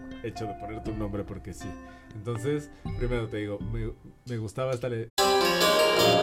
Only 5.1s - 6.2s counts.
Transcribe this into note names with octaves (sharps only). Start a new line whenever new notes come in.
G3 C4 G#5 B5
F3 C#5
G#3 A#3 D#4 C#5
A#4
A#1 F#2 D#5 F5